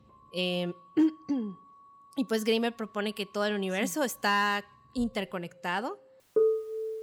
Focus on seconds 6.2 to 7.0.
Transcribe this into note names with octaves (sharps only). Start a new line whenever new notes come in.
A4